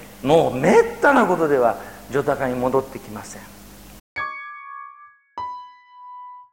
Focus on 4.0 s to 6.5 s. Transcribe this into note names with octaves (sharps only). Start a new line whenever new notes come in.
C#6 D6 G#6 C#7
B5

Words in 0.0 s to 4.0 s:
もうめったなことでは女高に戻ってきません。